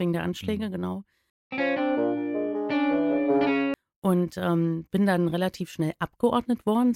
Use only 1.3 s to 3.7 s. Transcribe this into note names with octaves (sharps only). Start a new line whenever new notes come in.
C4
F3 C#4
C4 D4
A#2
A#2
G#3
G#3
C#4 D4
E3
C#3
C#3
D4
C#3 C#4